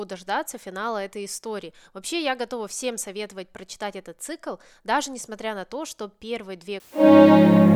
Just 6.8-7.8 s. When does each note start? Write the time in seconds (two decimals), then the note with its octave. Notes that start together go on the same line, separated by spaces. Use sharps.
6.97 G#2 F3 G#3 C#4 D#4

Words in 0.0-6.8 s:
дождаться финала этой истории. Вообще я готова всем советовать прочитать этот цикл, даже несмотря на то, что первые две